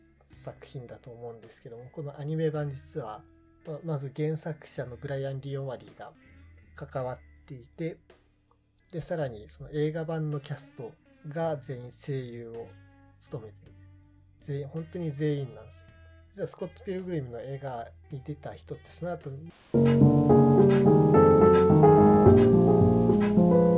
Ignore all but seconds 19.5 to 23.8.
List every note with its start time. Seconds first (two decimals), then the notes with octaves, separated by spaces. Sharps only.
19.74 F#1 A#4
20.01 D3
20.29 F#1 G#4
20.58 G3 G4
20.85 D#3 G#4
21.14 F2 A4
21.41 F#3 A4
21.70 D#3
21.83 G#4
21.97 G#1
22.26 A#1 G4
22.53 F3
22.68 G#4
22.81 A#1
23.09 G#3
23.37 F3
23.51 B4